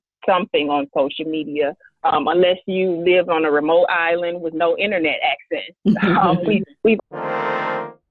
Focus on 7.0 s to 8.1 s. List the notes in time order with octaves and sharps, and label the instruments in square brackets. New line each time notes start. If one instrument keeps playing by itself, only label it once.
[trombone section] D3 D#3 F3 A3 A#3 C4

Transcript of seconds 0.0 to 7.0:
something on social media. Um, unless you live on a remote island with no internet access, um, we we've